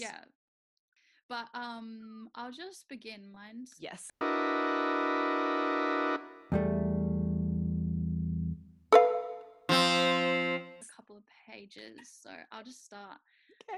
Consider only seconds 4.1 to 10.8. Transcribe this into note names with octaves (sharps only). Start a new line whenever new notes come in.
D4 E4 F#4 A#4 B4 D#5
E2 G3 A3
A4 B4 F5
F3 C4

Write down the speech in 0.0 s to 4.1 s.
Yeah. But um, I'll just begin. Mine's yes.